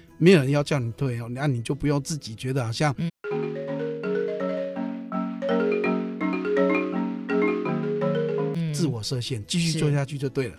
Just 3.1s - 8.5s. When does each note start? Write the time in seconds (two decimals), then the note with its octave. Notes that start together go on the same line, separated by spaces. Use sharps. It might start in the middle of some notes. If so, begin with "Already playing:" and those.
3.24 G#4
3.31 D#3 A#3 C#4 F#4
3.43 F#4
3.55 C#5
3.68 D#3 A#3 C#4 C#5
3.79 A#4
4.03 F#3 C#4 G#4
4.15 A#4
4.28 D#5
4.40 F#3 C#4 C#5
4.49 D#5
4.57 C#5
4.76 F#3 A#3 C#4
5.12 F#3 A#3 C#4
5.42 C#5
5.49 F#3 A#3 C#4 A#4
5.60 G#4
5.72 F#4
5.84 F#3 A#3 C#4 F#4
6.21 F#3 C#4 D#4
6.33 F#4
6.45 G#4
6.57 F#3 C#4 C#5
6.70 D#4
6.75 F#4
6.92 F#3 A#3 C#4
7.29 F#3 A#3 C#4 G#4
7.42 D#4
7.48 F#4
7.65 D#3 F#3 A#3 F#4
7.83 G#4
8.01 D#3 F#3 A#3 C#5
8.15 A#4
8.29 G#4
8.38 D#3 G#3 C#4